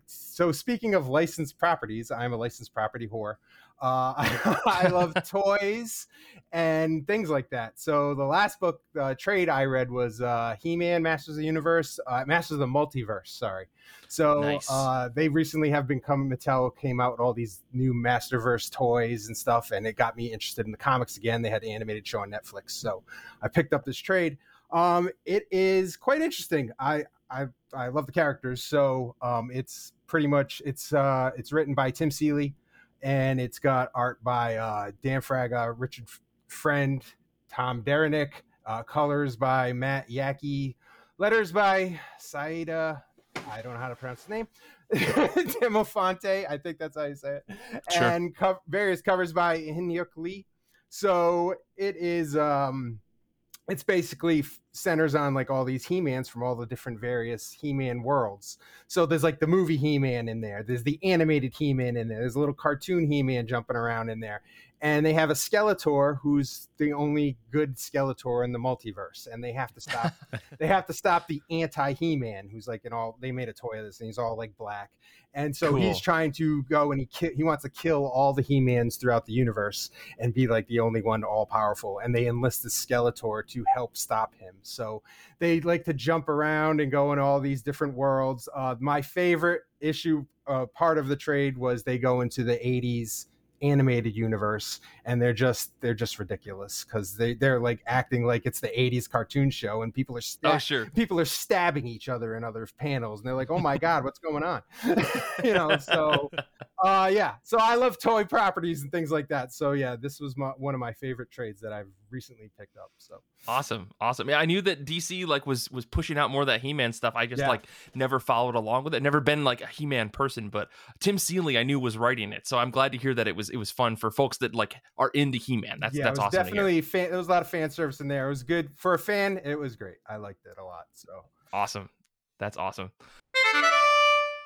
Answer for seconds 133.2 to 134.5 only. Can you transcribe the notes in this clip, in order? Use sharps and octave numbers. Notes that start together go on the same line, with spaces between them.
C5
A4
D4
E5
D5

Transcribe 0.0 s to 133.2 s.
So speaking of licensed properties, I'm a licensed property whore. Uh, I love toys and things like that. So the last book uh, trade I read was uh, He-Man, Masters of the Universe, uh, Masters of the Multiverse. Sorry. So nice. Uh, they recently have become Mattel came out with all these new Masterverse toys and stuff, and it got me interested in the comics again. They had the animated show on Netflix, so I picked up this trade. Um, it is quite interesting. I I I love the characters, so um, it's pretty much it's uh, it's written by Tim Seeley and it's got art by uh, Dan Fraga, Richard Friend, Tom Derenick, uh, colors by Matt Yaki, letters by Saida. I don't know how to pronounce his name. Demofonte, I think that's how you say it, sure. and co- various covers by Hyuk Lee. So it is. Um, it's basically centers on like all these he-mans from all the different various he-man worlds. So there's like the movie he-man in there there's the animated he-man in there there's a little cartoon he-man jumping around in there and they have a skeletor who's the only good skeletor in the multiverse. And they have to stop they have to stop the anti he-man who's like in all they made a toy of this and he's all like black. And so cool. he's trying to go and he ki- he wants to kill all the he-mans throughout the universe and be like the only one all powerful and they enlist the skeletor to help stop him. So they like to jump around and go in all these different worlds. Uh, my favorite issue uh, part of the trade was they go into the 80s animated universe and they're just they're just ridiculous because they they're like acting like it's the 80s cartoon show and people are oh, sure. people are stabbing each other in other panels and they're like oh my god what's going on? You know so uh yeah. So i love toy properties and things like that. So yeah this was my, one of my favorite trades that i've recently picked up so awesome awesome yeah i knew that dc like was was pushing out more of that he-man stuff i just yeah. like never followed along with it never been like a he-man person but tim seeley i knew was writing it so i'm glad to hear that it was it was fun for folks that like are into He-Man. That's yeah, that's awesome. Definitely, fan, there was a lot of fan service in there. It was good for a fan. It was great. I liked it a lot. So awesome. That's awesome.